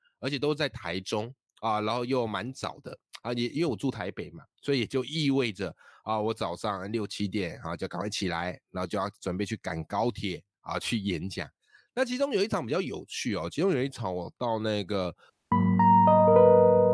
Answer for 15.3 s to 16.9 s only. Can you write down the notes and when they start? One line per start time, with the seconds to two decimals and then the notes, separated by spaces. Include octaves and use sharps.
15.52 G#2 F#3 A#3 B5
15.79 A#5
16.07 D#5
16.28 A#4
16.36 B4